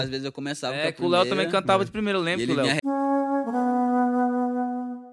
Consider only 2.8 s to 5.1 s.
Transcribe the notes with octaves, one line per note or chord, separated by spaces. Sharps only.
C#4
A#3
B3